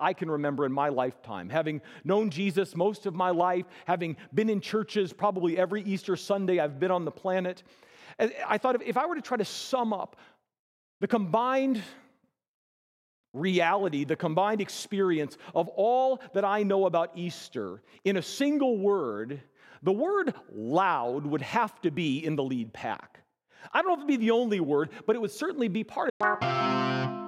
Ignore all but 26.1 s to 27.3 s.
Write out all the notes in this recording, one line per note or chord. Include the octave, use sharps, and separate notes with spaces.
G#3 F#4
C3 F4 G4 E5 F5 E6
G#3 C4 A#5 C6